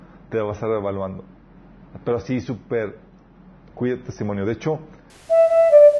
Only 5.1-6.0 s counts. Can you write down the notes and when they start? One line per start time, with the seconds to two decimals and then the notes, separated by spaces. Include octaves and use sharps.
5.30 E5
5.49 E5
5.71 D5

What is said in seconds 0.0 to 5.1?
te va a estar evaluando. Pero así súper, cuida testimonio. De hecho,